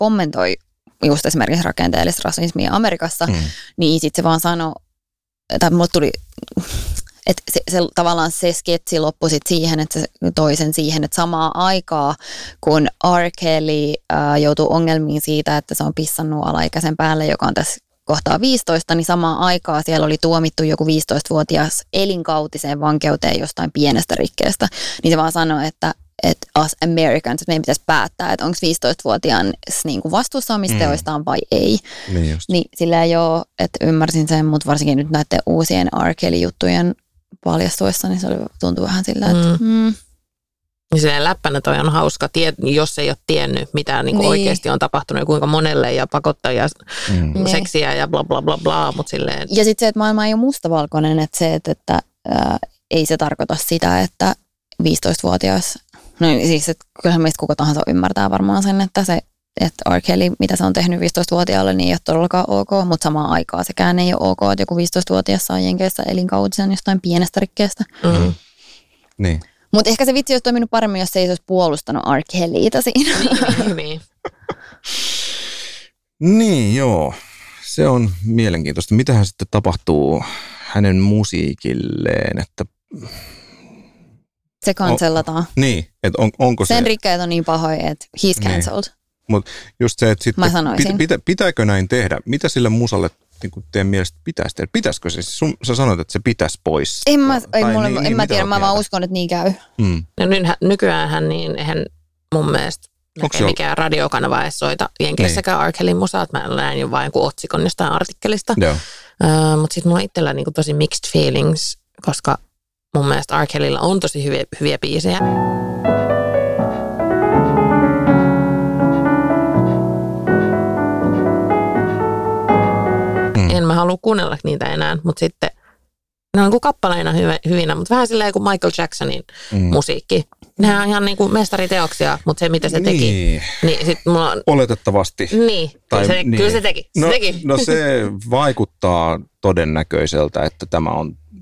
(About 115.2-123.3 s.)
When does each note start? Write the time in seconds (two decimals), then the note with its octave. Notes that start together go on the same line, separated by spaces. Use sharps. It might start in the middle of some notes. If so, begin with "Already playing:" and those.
Already playing: B1 A2 F#3 B3 G#5
115.36 A5
115.85 G#1 G#2 G#3 B3 E5
116.10 D5
116.34 C#5
116.59 B1 B2 A3
116.99 E4
117.10 F#4
117.22 G#4
117.32 E1 D2 C#3 G#3 A4
117.57 G#4
117.71 D4
117.82 C#4
118.07 D2 C#3 F#3 C#4
118.79 C#2 C#3 E3 C#4
119.05 D4
119.30 E4
119.54 B1 B2 F#3 A3 E4
120.27 G#1 G#2 E3 G#3 B3 F#4
120.53 E4
120.77 D4
121.01 A1 G#2 F#3 B3 D4
121.18 F#4
121.26 E4
121.50 G#4
121.75 A1 G#2 E3 F#4
122.00 A4
122.25 A4
122.48 A1 G#2 F#3 B3 G#4
122.86 F#4
123.16 F#4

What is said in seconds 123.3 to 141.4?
Mm. En mä halua kuunnella niitä enää, mutta sitten ne on niin kuin kappaleina hyvinä, mutta vähän silleen kuin Michael Jacksonin mm. musiikki. Nehän on ihan niin kuin mestariteoksia, mutta se mitä se teki, niin, niin sit mulla on... Oletettavasti. Niin, tai, se, niin. kyllä se teki. Se no, teki. no se vaikuttaa todennäköiseltä, että tämä on,